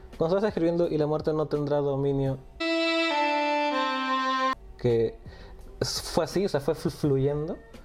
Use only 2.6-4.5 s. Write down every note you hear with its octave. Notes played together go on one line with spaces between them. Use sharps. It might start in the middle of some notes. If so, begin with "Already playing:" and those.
Already playing: E4
D4
C4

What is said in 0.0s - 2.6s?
Cuando estás escribiendo y la muerte no tendrá dominio,